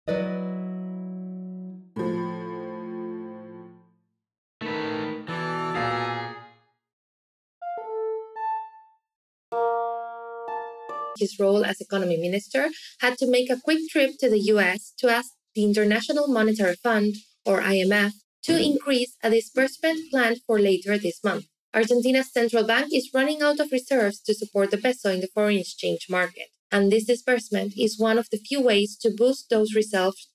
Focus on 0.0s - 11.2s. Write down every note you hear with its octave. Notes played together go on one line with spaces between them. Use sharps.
F#3 E4 B4 D5 D#5
A2 F3
D#3 A3 B4
B2 E3 A4 D5 A5
A#2 G#4 F5
F5
A4
A5
A#3
A5
D5